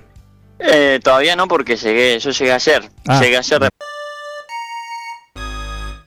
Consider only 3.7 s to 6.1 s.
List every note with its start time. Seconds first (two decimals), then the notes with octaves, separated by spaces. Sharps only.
3.81 D5
4.49 A#5 C#7
5.36 G#1 D#6 G#6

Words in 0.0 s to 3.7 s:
Eh, todavía no, porque llegué, yo llegué ayer. Ah, llegué ayer bien.